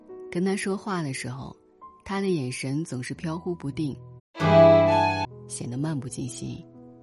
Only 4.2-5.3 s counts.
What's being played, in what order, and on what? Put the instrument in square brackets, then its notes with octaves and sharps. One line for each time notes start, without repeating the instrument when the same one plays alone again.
[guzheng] G2 E3 G4 [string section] G#3 E4 G#4
[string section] F#5 G#5 A5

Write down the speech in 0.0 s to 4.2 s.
跟他说话的时候，他的眼神总是飘忽不定，